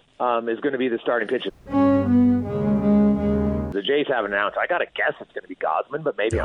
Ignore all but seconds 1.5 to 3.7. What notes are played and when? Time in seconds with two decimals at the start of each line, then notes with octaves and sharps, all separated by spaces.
1.70 G2 C#4
2.07 B3
2.44 D#2 C#3 G#3
2.81 G#3
3.16 D#2 C#3 G#3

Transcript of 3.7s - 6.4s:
The Jays haven't announced. I got to guess it's going to be Gausman, but maybe yeah.